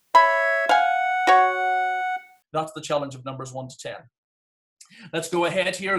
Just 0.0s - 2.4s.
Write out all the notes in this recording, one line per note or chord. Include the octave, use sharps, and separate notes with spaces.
C#5 E5 B5
F5 F#5 G#5
F#4 C#5